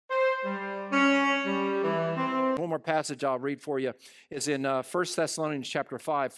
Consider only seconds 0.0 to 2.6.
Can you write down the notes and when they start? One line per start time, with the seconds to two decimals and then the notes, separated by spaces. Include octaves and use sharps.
0.11 C5
0.44 G3
0.92 C#4
1.45 G3
1.84 E3
2.17 C4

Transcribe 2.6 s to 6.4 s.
One more passage I'll read for you is in uh, 1 Thessalonians chapter 5.